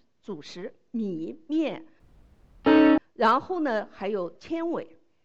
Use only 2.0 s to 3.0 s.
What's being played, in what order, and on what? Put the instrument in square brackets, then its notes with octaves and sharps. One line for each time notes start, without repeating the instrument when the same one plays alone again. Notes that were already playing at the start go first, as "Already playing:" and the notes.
[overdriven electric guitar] C#4 [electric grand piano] D#4 A4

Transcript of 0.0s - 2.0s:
主食米面，